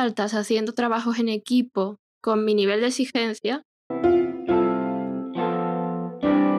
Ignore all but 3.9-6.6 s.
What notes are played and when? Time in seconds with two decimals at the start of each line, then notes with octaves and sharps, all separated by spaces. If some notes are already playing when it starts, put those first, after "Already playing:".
Already playing: C3 E3 B3 E4
4.04 F4
4.47 C3 G3 C4 E4 F4 A4
5.35 F3 B3 F4 A4
6.23 E3 G3 C4 D4 G4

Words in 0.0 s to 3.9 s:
altas haciendo trabajos en equipo con mi nivel de exigencia